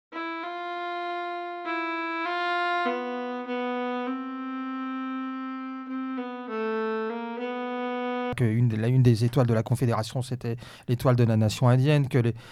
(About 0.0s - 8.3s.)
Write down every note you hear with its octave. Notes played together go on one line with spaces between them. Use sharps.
E4
F4
E4
F4
B3
B3
C4
C4
B3
A3
A#3
B3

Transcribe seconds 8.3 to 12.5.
que une, des- la- une des étoiles de la Confédération, c'était l'étoile de la nation indienne, que, les-